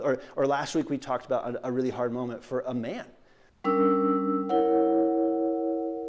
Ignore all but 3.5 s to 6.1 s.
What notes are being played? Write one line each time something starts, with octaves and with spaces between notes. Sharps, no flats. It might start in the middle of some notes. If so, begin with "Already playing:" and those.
G3 C#4 D4 A#4 E6
E4 A#4 C#5 F#5